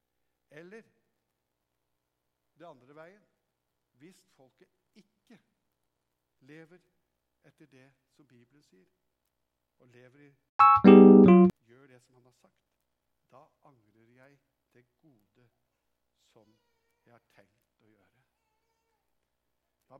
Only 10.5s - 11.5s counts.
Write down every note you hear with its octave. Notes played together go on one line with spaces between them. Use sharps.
G#5 C#6 E6
G3 B3 D#4 G4 G#4
F#3 F4